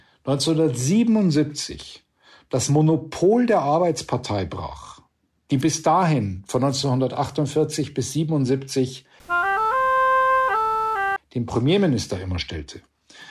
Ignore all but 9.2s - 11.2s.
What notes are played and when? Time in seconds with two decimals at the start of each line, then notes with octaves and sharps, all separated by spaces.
9.30 F4
9.43 G4
9.57 A4
9.72 C5
10.49 G4
10.54 A4
10.95 G4